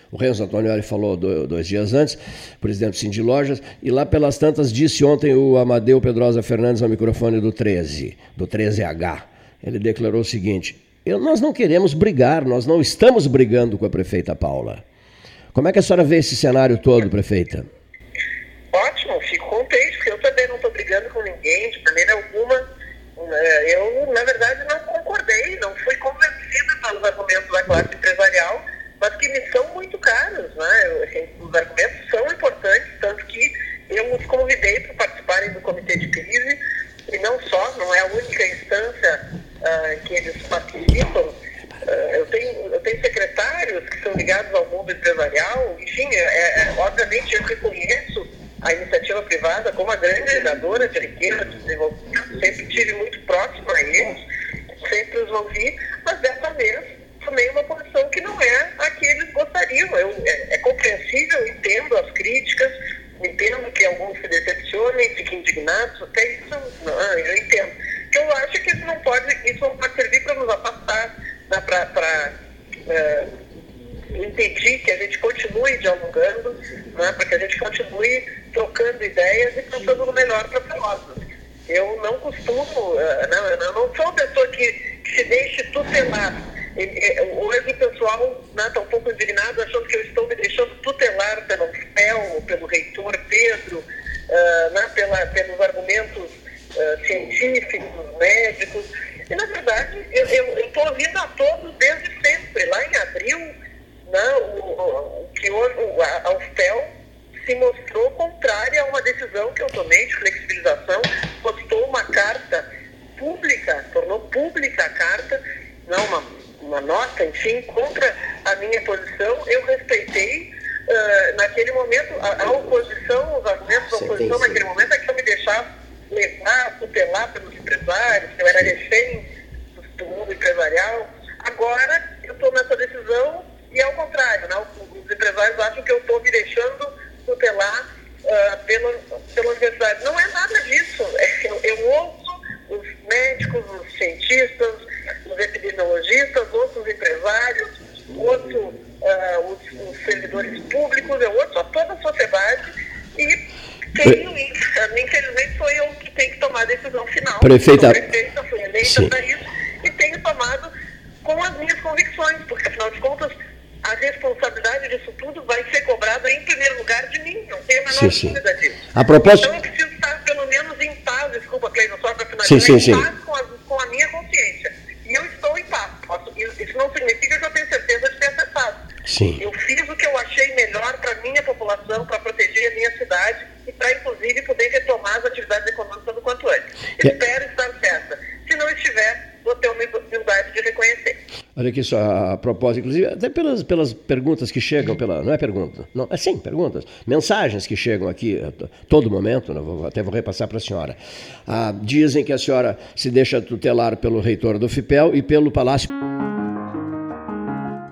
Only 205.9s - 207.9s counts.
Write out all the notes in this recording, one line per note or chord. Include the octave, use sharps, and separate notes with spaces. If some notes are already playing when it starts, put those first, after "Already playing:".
Already playing: C#4
C#3
G#3
G#2
G#1
D#3
D#4
D#2
G#3
C#3
F4